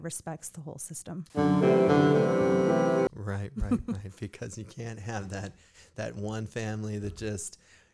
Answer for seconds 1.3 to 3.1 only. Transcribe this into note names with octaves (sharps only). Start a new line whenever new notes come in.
F#2 D3
C3 E3 A3 E4 G4
F#2 D3
C3 E3 A3 E4 G4
F#2
E3 A3 E4 G4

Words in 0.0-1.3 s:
respects the whole system.